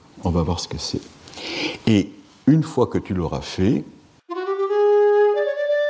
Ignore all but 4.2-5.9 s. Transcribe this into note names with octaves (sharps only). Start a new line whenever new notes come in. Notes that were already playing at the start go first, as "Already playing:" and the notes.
F4
F#4
G4
G4
G#4
D5
C#5
D5
D5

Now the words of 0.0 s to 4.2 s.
On va voir ce que c'est. Et une fois que tu l'auras fait,